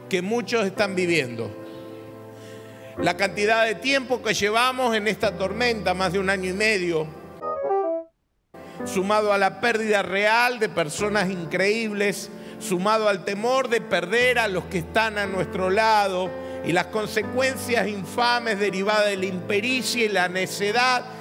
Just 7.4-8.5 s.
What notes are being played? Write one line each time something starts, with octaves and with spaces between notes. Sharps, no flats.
E2 D#5
C#5
C#3 G3
G4
E4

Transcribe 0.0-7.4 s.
que muchos están viviendo. La cantidad de tiempo que llevamos en esta tormenta, más de un año y medio,